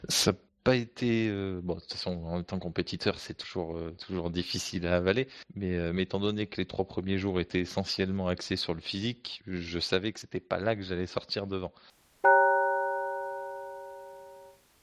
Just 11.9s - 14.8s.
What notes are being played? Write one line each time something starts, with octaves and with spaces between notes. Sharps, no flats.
G4 C#5 G5 A#5 F#6